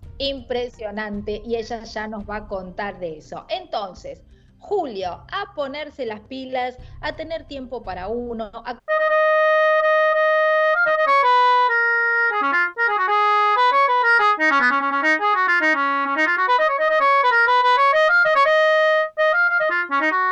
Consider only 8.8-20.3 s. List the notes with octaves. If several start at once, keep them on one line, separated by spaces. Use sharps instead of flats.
D#5
D#5
D#5
D#5
D#5
F5
D#5
D#5
C#5
B4
A#4
G#4
C#4
F4
A#4
G#4
F#4
G#4
B4
C#5
B4
A#4
G#4
D#4
C#4
B3
C#4
C#4
C#4
D#4
G#4
F#4
F4
D#4
C#4
C#4
D#4
F4
F#4
B4
D#5
C#5
D#5
D#5
C#5
B4
A#4
B4
B4
C#5
D#5
F5
D#5
C#5
D#5
D#5
F5
F5
D#5
F4
C#4
D#4
F#4